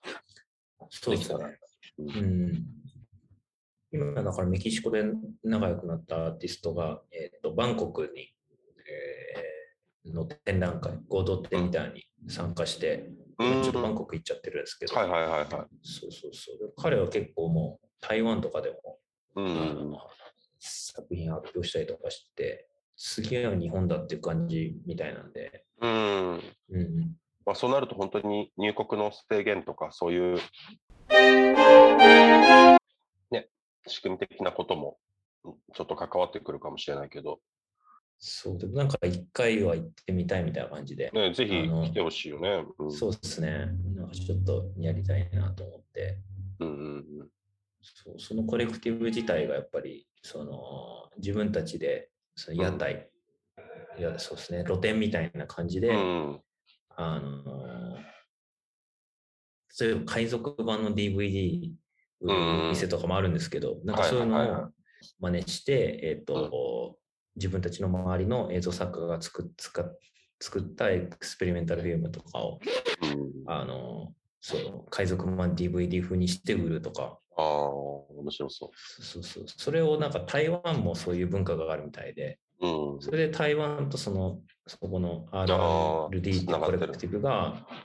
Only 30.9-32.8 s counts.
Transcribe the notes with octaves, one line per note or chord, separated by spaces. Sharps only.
C4 G4 D#5
A#3 D4 G#4 C5
A#3 D#4 G#4 G5
C4 F4 G#5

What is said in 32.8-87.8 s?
ね、仕組み的なこともちょっと関わってくるかもしれないけど。そうで、なんか一回は行ってみたいみたいな感じで。ね、ぜひ来てほしいよね、うん、そうですね。なんかちょっとやりたいなと思って。うんうんうん、そうそのコレクティブ自体がやっぱり、その自分たちでその屋台、うん、いやそうですね、露店みたいな感じで、うん、あの そういう海賊版の DVD 店とかもあるんですけど、なんかそういうのを真似して、えっ、と、自分たちの周りの映像作家が作っ作ったエクスペリメンタルフィルムとかを、あの、そう、海賊版 DVD 風にして売るとか。ああ、面白そう。そうそう。それをなんか台湾もそういう文化があるみたいで、うん、それで台湾とその、そこの RRD っていうコレクティブが、